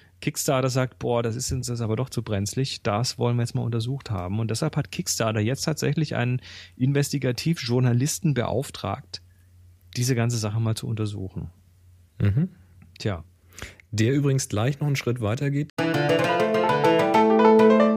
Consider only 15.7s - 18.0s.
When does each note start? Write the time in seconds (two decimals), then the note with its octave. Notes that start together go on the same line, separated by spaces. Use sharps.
15.78 E3 D4
15.94 D3 F4
16.09 E3 D4
16.19 E3 C5
16.24 F3 B4
16.39 A3 C5
16.54 F3 C5
16.64 A4
16.69 D3 B4
16.84 E3 A4
16.99 G3 B4
17.14 A3 A4
17.30 G4
17.39 B4
17.45 A4
17.59 A3 B4
17.70 C5
17.80 D5